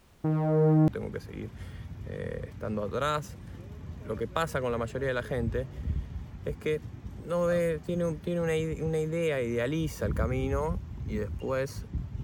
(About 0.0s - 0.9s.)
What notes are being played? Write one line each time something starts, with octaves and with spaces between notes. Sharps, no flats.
D#3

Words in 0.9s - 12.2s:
tengo que seguir eh, estando atrás. Lo que pasa con la mayoría de la gente es que no tiene, tiene una, una idea, idealiza el camino y después